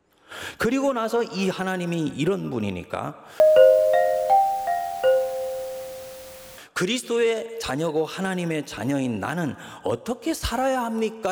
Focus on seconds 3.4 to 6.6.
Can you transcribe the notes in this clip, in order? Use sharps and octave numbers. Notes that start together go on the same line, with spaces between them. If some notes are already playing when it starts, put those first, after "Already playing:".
Already playing: D#5
C5
F5
G5
F5
C5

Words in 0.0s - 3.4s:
그리고 나서 이 하나님이 이런 분이니까